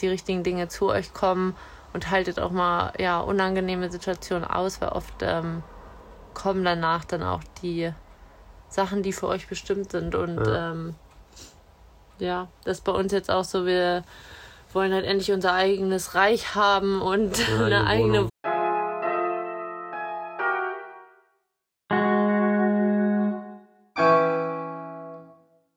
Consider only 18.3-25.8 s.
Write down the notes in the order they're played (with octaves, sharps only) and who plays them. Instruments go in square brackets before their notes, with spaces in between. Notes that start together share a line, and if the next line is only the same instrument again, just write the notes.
[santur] F3 G#3 E5 G#5
F3 A3 D#5 E5
G#5
F#4 G4 A#4 G5
[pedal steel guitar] G#3 F#4
[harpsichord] E3 C#4 G5 D6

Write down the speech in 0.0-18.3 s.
die richtigen Dinge zu euch kommen und haltet auch mal ja unangenehme Situationen aus, weil oft ähm, kommen danach dann auch die Sachen, die für euch bestimmt sind. Und ja, ähm, ja das ist bei uns jetzt auch so, wir wollen halt endlich unser eigenes Reich haben und ja, eine eigene